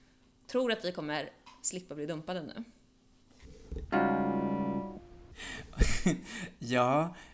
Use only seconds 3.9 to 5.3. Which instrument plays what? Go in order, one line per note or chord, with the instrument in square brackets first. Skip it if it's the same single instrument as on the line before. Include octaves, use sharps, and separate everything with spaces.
[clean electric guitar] C#2 [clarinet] G3 [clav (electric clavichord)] C#4 D#4 F#4 [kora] F4